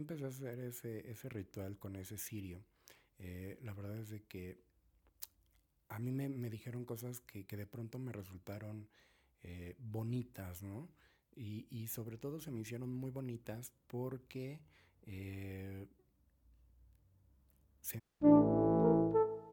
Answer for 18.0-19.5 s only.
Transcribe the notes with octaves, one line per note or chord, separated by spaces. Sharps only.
A1 A2 E3 D4
A#4
A4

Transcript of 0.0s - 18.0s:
empecé a hacer ese, ese ritual con ese cirio, eh, la verdad es de que a mí me, me dijeron cosas que, que, de pronto me resultaron eh, bonitas, ¿no? Y, y, sobre todo se me hicieron muy bonitas porque eh, se